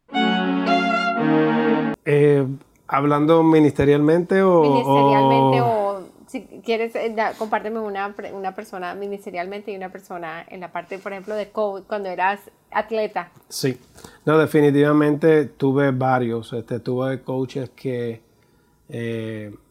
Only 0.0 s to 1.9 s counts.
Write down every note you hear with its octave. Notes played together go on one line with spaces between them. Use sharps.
F#3 A3 C#4 F#5
F5
D#3 A#3 C#4